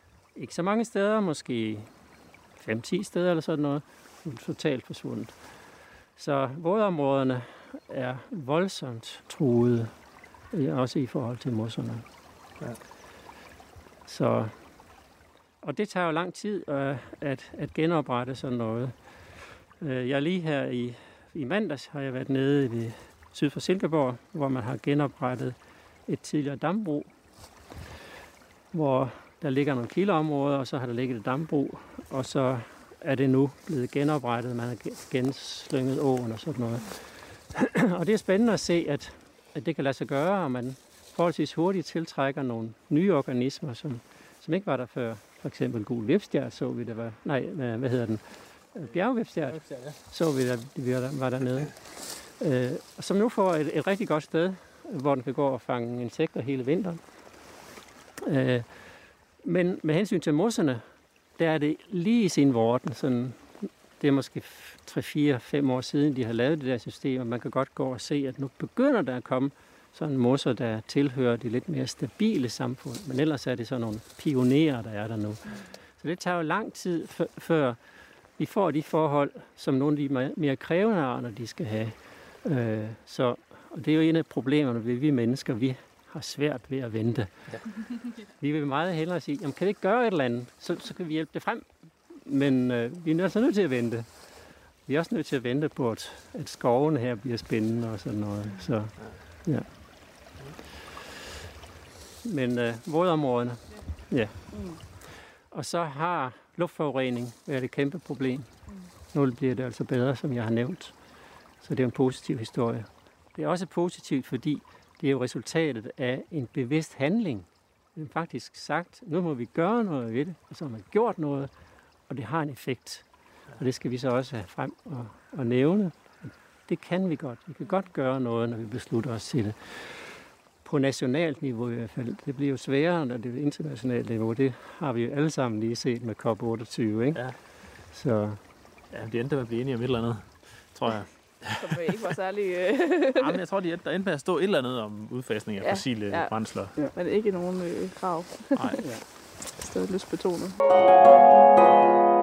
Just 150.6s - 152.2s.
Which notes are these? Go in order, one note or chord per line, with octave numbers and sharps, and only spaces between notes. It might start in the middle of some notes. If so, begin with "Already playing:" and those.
Already playing: G#3 G#4 A#4 C#5
D#5 F#5
F3
F5 G#5
B3 C#5 F5
G#3
F3 B4 D#5
F3